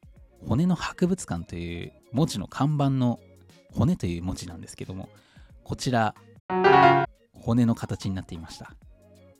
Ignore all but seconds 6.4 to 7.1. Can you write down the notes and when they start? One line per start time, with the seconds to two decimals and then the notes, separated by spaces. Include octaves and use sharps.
6.50 F#3
6.64 C#3 G4
6.73 F#4
6.83 F4